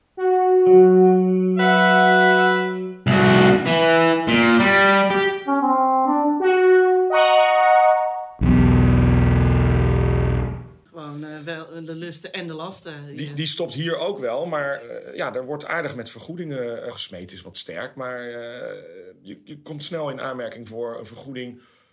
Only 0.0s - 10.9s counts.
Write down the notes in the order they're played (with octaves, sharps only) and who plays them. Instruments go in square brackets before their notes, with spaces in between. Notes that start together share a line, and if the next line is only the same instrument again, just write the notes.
[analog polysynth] F#4
[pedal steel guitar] F#3
[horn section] F#4 B4 E5 [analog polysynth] F#5
[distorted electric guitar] C2 F#4
E3
A#2
G3
G4
[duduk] C#4
C4
D4
[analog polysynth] F#4
D#5 F#5 A#5 C#6
[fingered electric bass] B1 E2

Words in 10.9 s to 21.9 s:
Gewoon eh, wel de lusten en de lasten. Die, die stopt hier ook wel, maar eh, ja, er wordt aardig met vergoedingen eh, gesmeed, is wat sterk. Maar eh, je, je komt snel in aanmerking voor een vergoeding